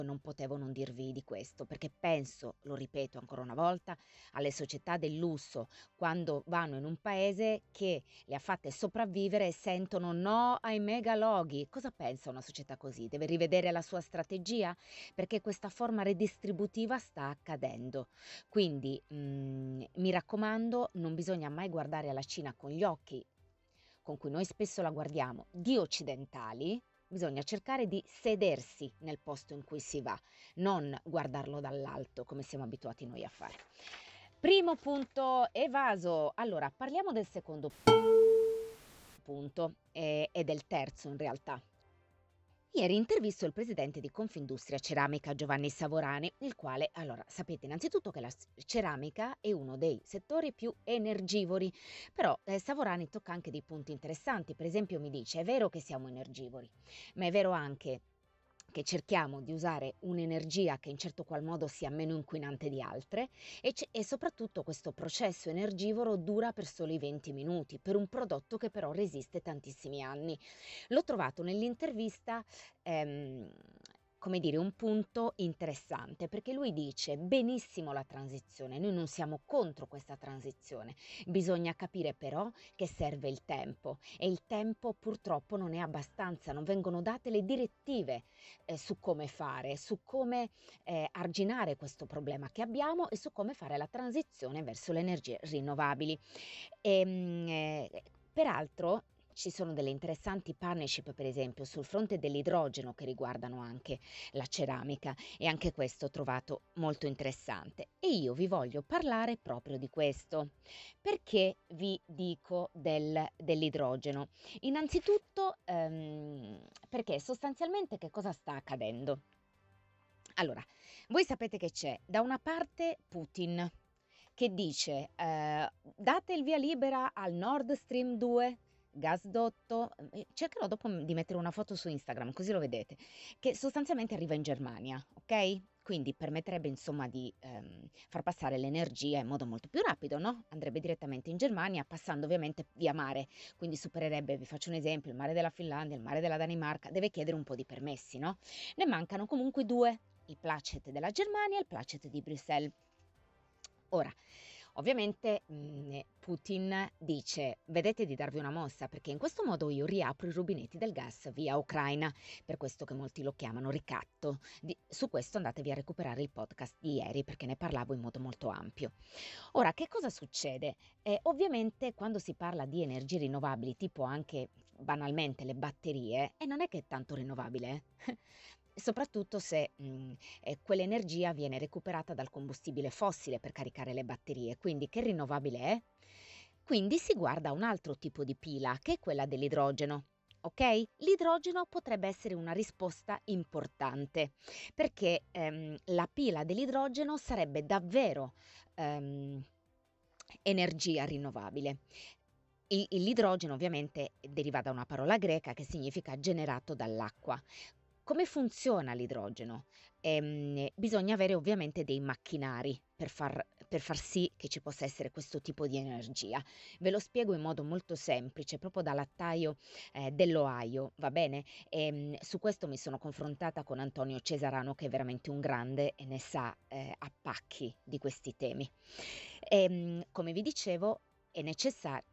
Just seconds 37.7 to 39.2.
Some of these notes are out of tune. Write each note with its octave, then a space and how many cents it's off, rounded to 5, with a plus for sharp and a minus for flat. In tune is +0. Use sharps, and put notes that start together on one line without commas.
A4 +30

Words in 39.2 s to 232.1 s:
punto eh, e del terzo in realtà. Ieri intervisto il presidente di Confindustria Ceramica Giovanni Savorani, il quale, allora, sapete innanzitutto che la ceramica è uno dei settori più energivori, però eh, Savorani tocca anche dei punti interessanti, per esempio mi dice è vero che siamo energivori, ma è vero anche che cerchiamo di usare un'energia che in certo qual modo sia meno inquinante di altre e, c- e, soprattutto questo processo energivoro dura per soli 20 minuti per un prodotto che però resiste tantissimi anni. L'ho trovato nell'intervista ehm, come dire, un punto interessante perché lui dice benissimo la transizione, noi non siamo contro questa transizione, bisogna capire però che serve il tempo e il tempo purtroppo non è abbastanza, non vengono date le direttive eh, su come fare, su come eh, arginare questo problema che abbiamo e su come fare la transizione verso le energie rinnovabili. E, ehm, eh, Peraltro ci sono delle interessanti partnership, per esempio, sul fronte dell'idrogeno che riguardano anche la ceramica e anche questo ho trovato molto interessante. E io vi voglio parlare proprio di questo. Perché vi dico del, dell'idrogeno? Innanzitutto ehm, perché sostanzialmente che cosa sta accadendo? Allora, voi sapete che c'è da una parte Putin che dice eh, date il via libera al Nord Stream 2 gasdotto, eh, cercherò dopo di mettere una foto su Instagram così lo vedete, che sostanzialmente arriva in Germania, ok? Quindi permetterebbe insomma di ehm, far passare l'energia in modo molto più rapido, no? Andrebbe direttamente in Germania, passando ovviamente via mare, quindi supererebbe, vi faccio un esempio, il mare della Finlandia, il mare della Danimarca, deve chiedere un po' di permessi, no? Ne mancano comunque due, il placet della Germania e il placet di Bruxelles. Ora, Ovviamente mh, mm, Putin dice vedete di darvi una mossa perché in questo modo io riapro i rubinetti del gas via Ucraina, per questo che molti lo chiamano ricatto. Di, su questo andatevi a recuperare il podcast di ieri perché ne parlavo in modo molto ampio. Ora, che cosa succede? Eh, ovviamente quando si parla di energie rinnovabili, tipo anche banalmente le batterie, e non è che è tanto rinnovabile. Soprattutto se mh, eh, quell'energia viene recuperata dal combustibile fossile per caricare le batterie. Quindi che rinnovabile è? Quindi si guarda un altro tipo di pila, che è quella dell'idrogeno. Ok? L'idrogeno potrebbe essere una risposta importante perché ehm, la pila dell'idrogeno sarebbe davvero ehm, energia rinnovabile. L'idrogeno ovviamente deriva da una parola greca che significa generato dall'acqua. Come funziona l'idrogeno? Ehm, bisogna avere ovviamente dei macchinari per far, per far, sì che ci possa essere questo tipo di energia. Ve lo spiego in modo molto semplice, proprio da lattaio eh, dell'Ohio, va bene? Ehm, su questo mi sono confrontata con Antonio Cesarano, che è veramente un grande e ne sa eh, a pacchi di questi temi. Ehm, come vi dicevo, è necessario